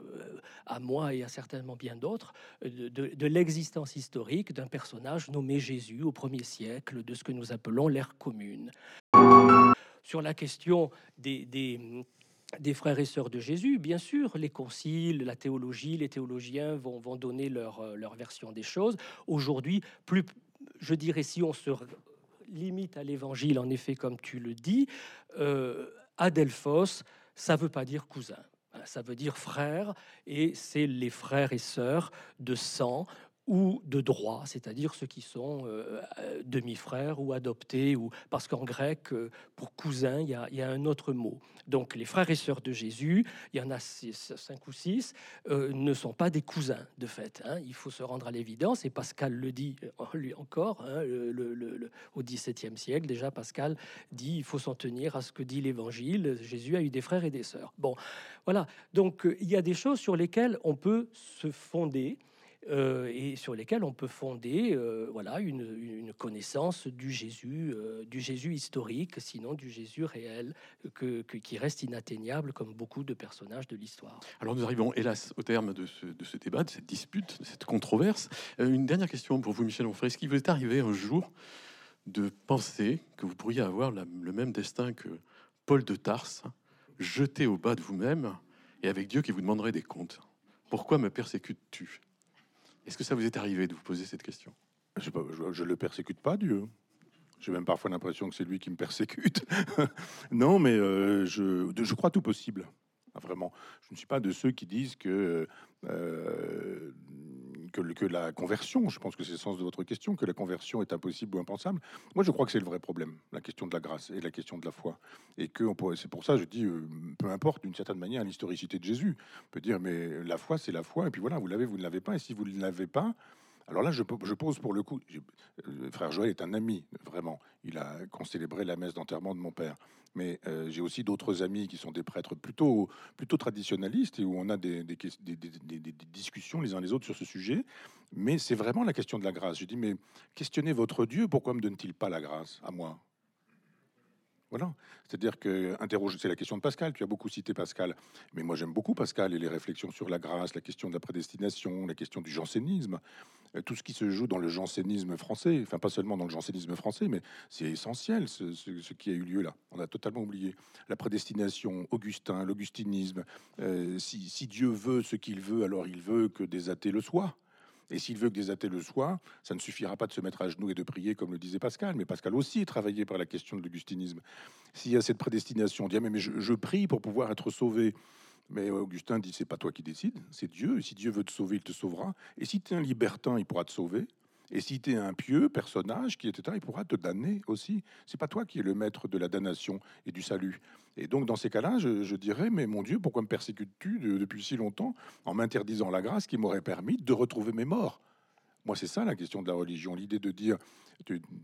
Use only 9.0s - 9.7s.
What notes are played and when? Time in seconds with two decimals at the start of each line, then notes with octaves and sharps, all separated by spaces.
9.14 A#2 G3 B3 C#6
9.31 C#6
9.49 E6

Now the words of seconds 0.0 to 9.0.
à moi et à certainement bien d'autres, de l'existence historique d'un personnage nommé Jésus au premier siècle de ce que nous appelons l'ère commune.